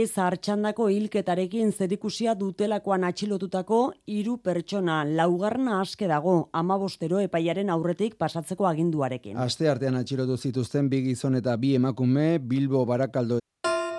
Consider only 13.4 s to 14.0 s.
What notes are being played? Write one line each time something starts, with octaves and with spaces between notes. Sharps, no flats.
F4 E5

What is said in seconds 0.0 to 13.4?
zartxandako hilketarekin zerikusia dutelakoan atxilotutako hiru pertsona laugarna aske dago amabostero epaiaren aurretik pasatzeko aginduarekin. Aste artean atxilotu zituzten bi gizon eta bi emakume Bilbo Barakaldo